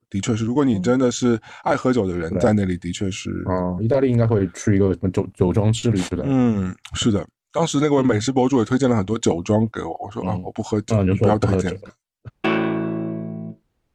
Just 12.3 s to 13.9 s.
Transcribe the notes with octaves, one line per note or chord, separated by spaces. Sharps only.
A2 E3 E4 F#4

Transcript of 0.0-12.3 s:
的确是，如果你真的是爱喝酒的人，在那里的确是。啊，意大利应该会去一个什么酒酒庄之旅是的。嗯，是的。当时那位美食博主也推荐了很多酒庄给我，我说啊，我不喝酒，你不要推荐。